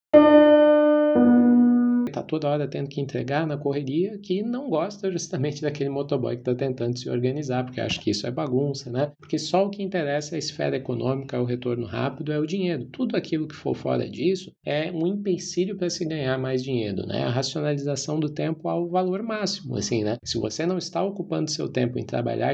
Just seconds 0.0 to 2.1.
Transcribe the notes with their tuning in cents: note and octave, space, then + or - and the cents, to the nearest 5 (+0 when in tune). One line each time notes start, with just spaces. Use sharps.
D4 +30
B3 -30